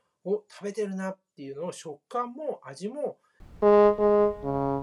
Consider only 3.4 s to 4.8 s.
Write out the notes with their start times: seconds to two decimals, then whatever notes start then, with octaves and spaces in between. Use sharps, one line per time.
3.62 G#3
3.99 G#3
4.44 C#3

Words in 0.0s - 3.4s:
を食べてるなっていうのを食感も味も